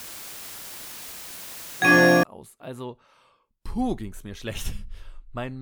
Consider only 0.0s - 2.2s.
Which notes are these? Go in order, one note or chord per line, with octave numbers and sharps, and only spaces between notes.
A#1 C3 F3 D4 F#5 C#6 G#6 D#7